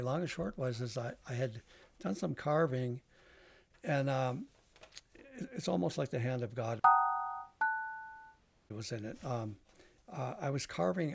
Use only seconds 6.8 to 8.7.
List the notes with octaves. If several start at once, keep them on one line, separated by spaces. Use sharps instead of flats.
F#5 G5 A5 A#5 D#6 F#6
A5 F#6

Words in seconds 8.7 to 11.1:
was in it. Um, uh, I was carving